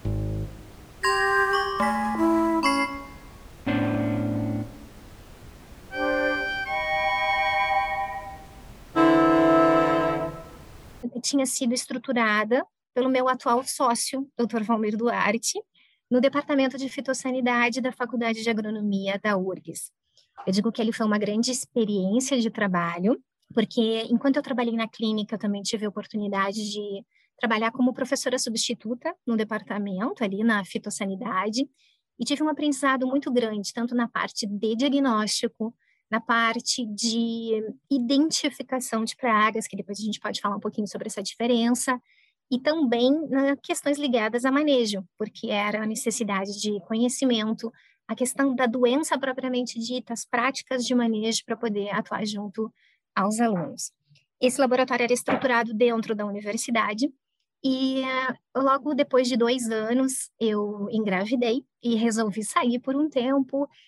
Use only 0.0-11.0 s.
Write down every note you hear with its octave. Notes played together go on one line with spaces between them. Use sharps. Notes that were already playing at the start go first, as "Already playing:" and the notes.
G#1
G4 C6 G#6 A#6
C#6 D6
A3 G#5 B6
E4
C#4 B5 C#6 C7
A2 B3 C#4 D4 C5 D5
D4 G4 C5 G5
D#5 G5 B5 C#6
D3 E3 C4 E4